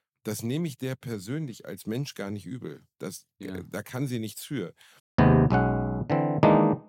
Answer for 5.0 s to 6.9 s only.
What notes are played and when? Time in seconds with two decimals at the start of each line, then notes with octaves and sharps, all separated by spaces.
5.18 D#2 C3 G#3 B3
5.50 B1 G#3 C#4 F#5
6.10 D3 E3 C4
6.43 D#3 E3 G#3 A#3 D4 D#4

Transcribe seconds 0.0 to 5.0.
Das nehme ich der persönlich als Mensch gar nicht übel. Das, Ja. Da kann sie nichts für.